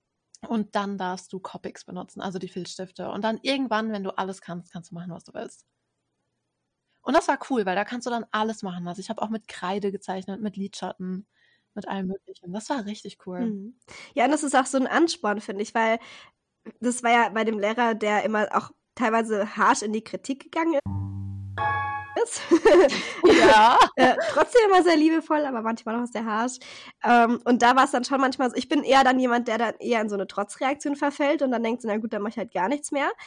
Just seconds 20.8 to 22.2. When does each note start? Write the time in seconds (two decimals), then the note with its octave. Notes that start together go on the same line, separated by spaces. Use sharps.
20.86 G2
21.58 G#5 C#6 G#6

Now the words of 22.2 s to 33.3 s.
ist. Ja. äh, trotzdem immer sehr liebevoll, aber manchmal auch sehr harsh. Ähm, und da war es dann schon manchmal so, ich bin eher dann jemand, der dann eher in so eine Trotzreaktion verfällt und dann denkt so, na gut, dann mache ich halt gar nichts mehr.